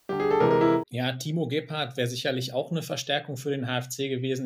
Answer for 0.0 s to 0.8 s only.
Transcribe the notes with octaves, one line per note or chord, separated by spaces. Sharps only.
D3 G3 G4
G#4
A4
C3 E3 G#3 A#4
A#4
E4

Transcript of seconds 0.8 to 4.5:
Ja, Timo Gebhardt wäre sicherlich auch eine Verstärkung für den HFC gewesen.